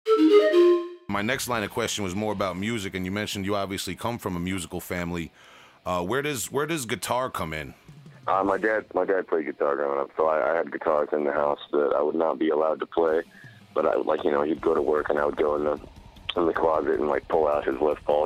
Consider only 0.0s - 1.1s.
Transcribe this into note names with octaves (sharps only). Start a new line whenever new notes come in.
A4
D#4
G#4
D#5
F4